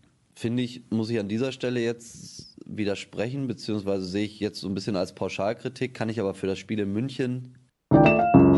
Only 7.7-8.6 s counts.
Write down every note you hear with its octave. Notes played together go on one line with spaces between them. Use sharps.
C#2 D#3 D5 G5
A3 D5 E7
F5
C#2 F#2